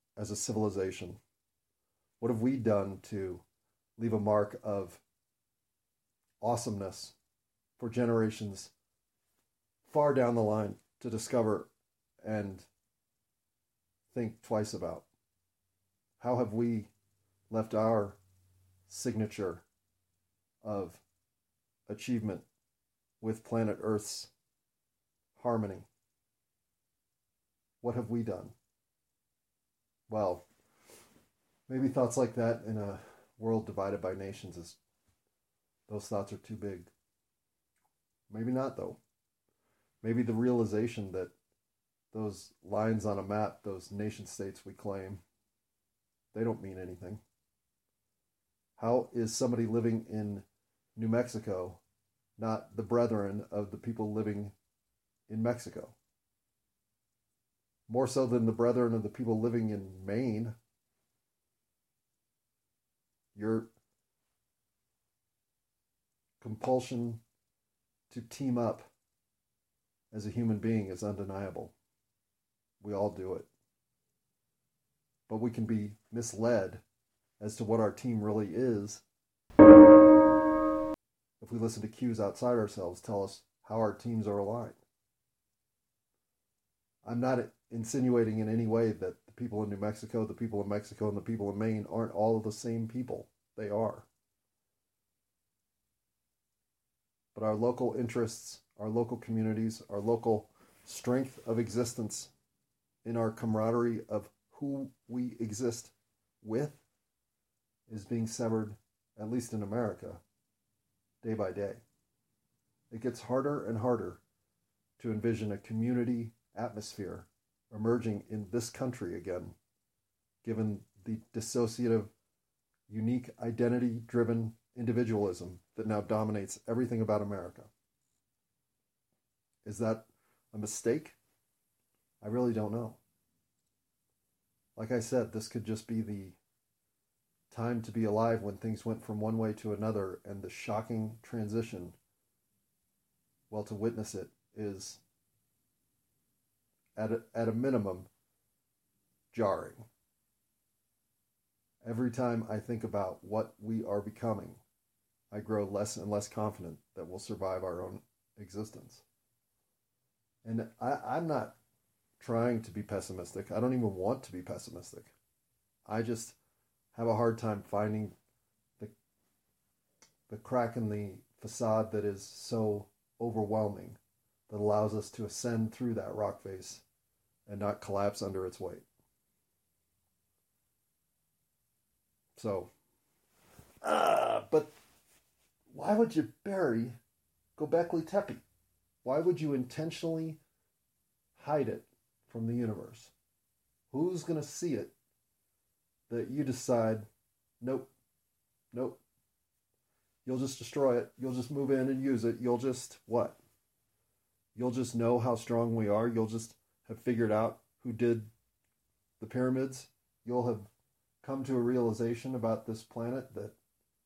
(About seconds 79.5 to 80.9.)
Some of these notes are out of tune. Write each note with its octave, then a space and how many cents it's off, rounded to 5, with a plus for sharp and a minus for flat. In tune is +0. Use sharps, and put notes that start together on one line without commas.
D#4 +0 C#5 -40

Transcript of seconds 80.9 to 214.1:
if we listen to cues outside ourselves tell us how our teams are aligned. I'm not insinuating in any way that the people in New Mexico, the people in Mexico, and the people in Maine aren't all the same people. They are. But our local interests, our local communities, our local strength of existence in our camaraderie of who we exist with is being severed, at least in America, day by day. It gets harder and harder to envision a community atmosphere emerging in this country again, given the dissociative, unique, identity driven individualism that now dominates everything about America. Is that a mistake? I really don't know. Like I said, this could just be the time to be alive when things went from one way to another and the shocking transition. Well, to witness it is, at a, at a minimum, jarring. Every time I think about what we are becoming, I grow less and less confident that we'll survive our own existence. And I, I'm not trying to be pessimistic. I don't even want to be pessimistic. I just have a hard time finding the the crack in the facade that is so overwhelming that allows us to ascend through that rock face and not collapse under its weight. So, uh, but why would you bury Gobekli Tepe? Why would you intentionally hide it from the universe? Who's going to see it that you decide, nope, nope. You'll just destroy it. You'll just move in and use it. You'll just what? You'll just know how strong we are. You'll just have figured out who did the pyramids. You'll have come to a realization about this planet that